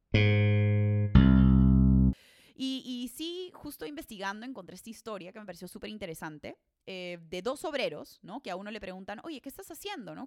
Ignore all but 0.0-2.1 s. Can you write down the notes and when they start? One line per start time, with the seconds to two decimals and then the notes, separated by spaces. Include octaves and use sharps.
0.14 G#2
1.15 C2